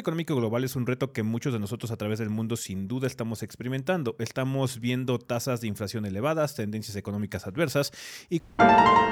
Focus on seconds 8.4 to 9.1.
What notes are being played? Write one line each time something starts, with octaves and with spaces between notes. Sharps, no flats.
A2 G3 A#3 F5
A5
A#5
C6
A#5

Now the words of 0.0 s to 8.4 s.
económico global es un reto que muchos de nosotros a través del mundo sin duda estamos experimentando. Estamos viendo tasas de inflación elevadas, tendencias económicas adversas y